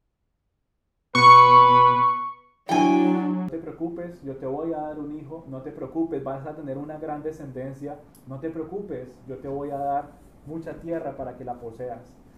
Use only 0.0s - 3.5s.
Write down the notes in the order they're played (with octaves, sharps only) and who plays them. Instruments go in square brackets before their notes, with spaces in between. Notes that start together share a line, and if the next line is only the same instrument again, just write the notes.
[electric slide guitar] B2 [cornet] B4 [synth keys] C#6
[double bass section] F#3 [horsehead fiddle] D4 [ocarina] E4 [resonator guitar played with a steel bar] G5 G#5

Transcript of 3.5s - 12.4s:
te preocupes, yo te voy a dar un hijo, no te preocupes, vas a tener una gran descendencia, no te preocupes, yo te voy a dar mucha tierra para que la poseas.